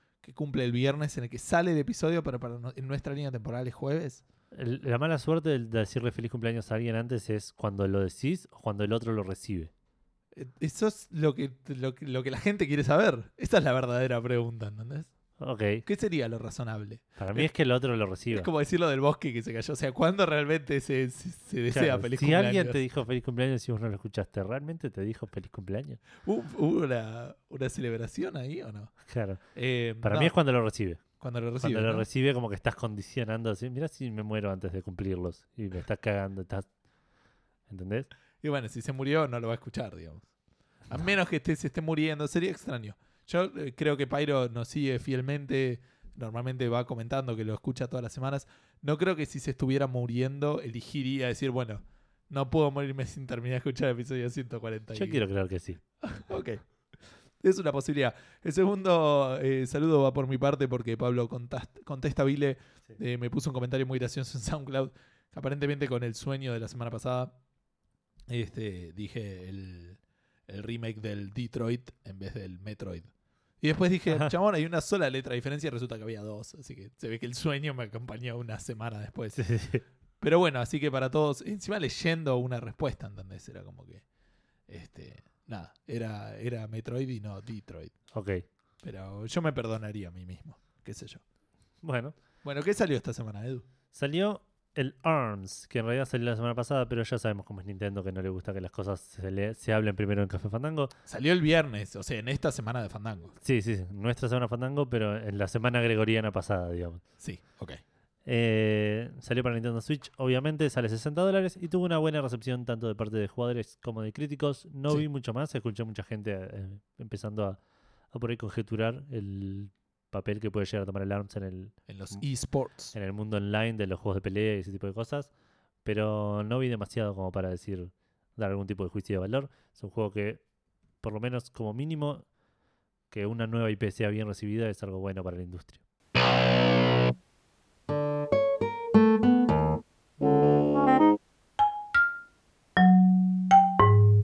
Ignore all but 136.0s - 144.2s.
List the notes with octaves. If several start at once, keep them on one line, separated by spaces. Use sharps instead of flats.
B1
D3
C#5
A#4
A3
B3
D#2
C#2 D3
D2
C#4
C4
G#2 D#4
G#5
F6
F#3
G5
G#2